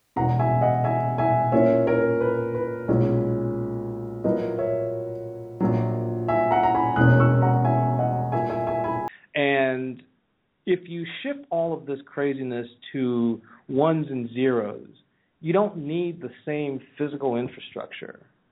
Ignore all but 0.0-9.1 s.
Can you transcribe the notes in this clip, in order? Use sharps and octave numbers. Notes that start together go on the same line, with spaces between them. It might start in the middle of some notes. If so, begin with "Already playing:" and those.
E1 E2 B2 F#5 A#5
E5 G#5
D#5 F#5
E5 G#5
E5 G#5
A#2 A#3 C#4 E4 C#5 E5
A#4 C#5
B4
B4
B1 A#2 G#3 C#4
A#2 F#3 A#3 E4 B4 D#5
C#5 E5
A#1 A#2 F#3
E5 G#5
F#5 A#5
A#5
G#5 B5
E1 E2 B2 A#3 C#4 D#6 F#6
C#6 E6
F#5 A#5
E5 G#5
D#5 F#5
A#2 A#3 E4 E5 G#5
E5 G#5
E5 G#5
G#5 B5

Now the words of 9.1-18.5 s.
And if you shift all of this craziness to ones and zeros, you don't need the same physical infrastructure.